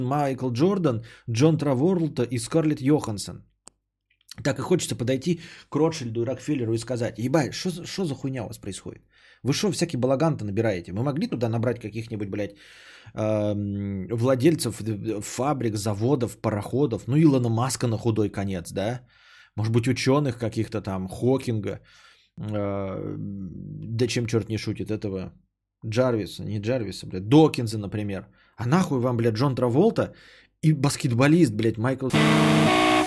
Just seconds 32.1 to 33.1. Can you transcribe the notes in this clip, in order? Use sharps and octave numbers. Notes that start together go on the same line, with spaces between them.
D#3 A3
D#4 F#4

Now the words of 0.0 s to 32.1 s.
Майкл Джордан, Джон Траволта и Скарлетт Йоханссон? Так и хочется подойти к Ротшильду и Рокфеллеру и сказать, ебать, что за хуйня у вас происходит? Вы что, всякий балаган-то набираете? Мы могли туда набрать каких-нибудь, блядь, э, владельцев фабрик, заводов, пароходов, ну, Илона Маска на худой конец, да? Может быть, ученых каких-то там, Хокинга, э, да чем черт не шутит, этого Джарвиса, не Джарвиса, блядь, Докинза, например. А нахуй вам, блядь, Джон Траволта и баскетболист, блядь, Майкл